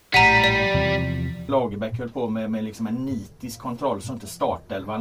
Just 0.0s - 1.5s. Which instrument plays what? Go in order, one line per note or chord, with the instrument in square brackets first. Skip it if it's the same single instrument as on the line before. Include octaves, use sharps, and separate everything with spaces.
[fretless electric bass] A#1 A2 [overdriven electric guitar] G3 [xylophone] F#5 A#5 [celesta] B6 D#7
[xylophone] D5
[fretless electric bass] E2 C3 F3